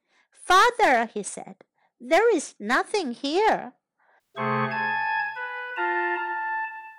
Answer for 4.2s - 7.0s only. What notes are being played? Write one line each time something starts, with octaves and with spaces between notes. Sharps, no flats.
C3 A3 G#4 C5 C#6
G#5 A5 G#6
B4
F4 A5 A#5
A5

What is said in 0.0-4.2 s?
Father, he said, there is nothing here.